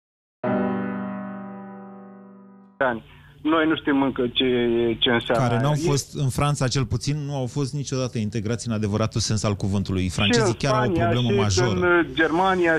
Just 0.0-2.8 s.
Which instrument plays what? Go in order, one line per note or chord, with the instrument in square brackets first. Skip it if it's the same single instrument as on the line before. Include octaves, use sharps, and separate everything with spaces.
[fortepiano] G2 B2